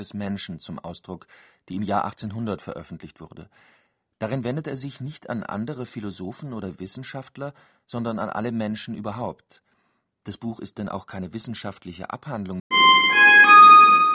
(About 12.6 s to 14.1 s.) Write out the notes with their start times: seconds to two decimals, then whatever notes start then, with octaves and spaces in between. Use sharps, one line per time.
12.72 C6
13.12 G#5
13.47 D#6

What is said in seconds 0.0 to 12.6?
des Menschen zum Ausdruck, die im Jahr 1800 veröffentlicht wurde. Darin wendet er sich nicht an andere Philosophen oder Wissenschaftler, sondern an alle Menschen überhaupt. Das Buch ist denn auch keine wissenschaftliche Abhandlung